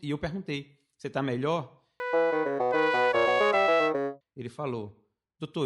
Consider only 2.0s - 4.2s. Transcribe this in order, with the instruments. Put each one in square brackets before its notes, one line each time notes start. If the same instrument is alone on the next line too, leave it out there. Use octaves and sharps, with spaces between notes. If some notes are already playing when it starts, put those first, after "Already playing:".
Already playing: [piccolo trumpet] B4
[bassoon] E3
D#3
C#3
B2
[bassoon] D#3 [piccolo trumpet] B4
[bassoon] B2
[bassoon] A#2 [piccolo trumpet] C#5
[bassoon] B2
G#3
[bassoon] G3 [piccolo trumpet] E5
[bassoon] E3
D#3
C#3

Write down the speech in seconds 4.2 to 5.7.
Ele falou: Doutor,